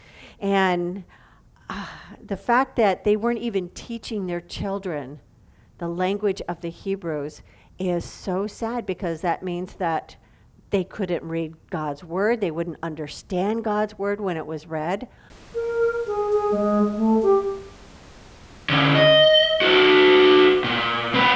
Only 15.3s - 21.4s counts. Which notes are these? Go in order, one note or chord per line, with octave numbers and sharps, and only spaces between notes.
A#4
G#4
G#4
G#3
A3
G4
D3 C#4
D#5
F#4 A4
A#2
C4 B4